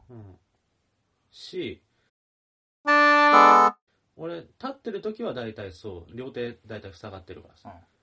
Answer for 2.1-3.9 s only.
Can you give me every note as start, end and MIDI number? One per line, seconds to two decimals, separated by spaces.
2.88 3.57 62
2.88 3.27 81
3.33 3.67 56
3.33 3.67 59
3.33 3.67 69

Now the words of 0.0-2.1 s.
うん。し、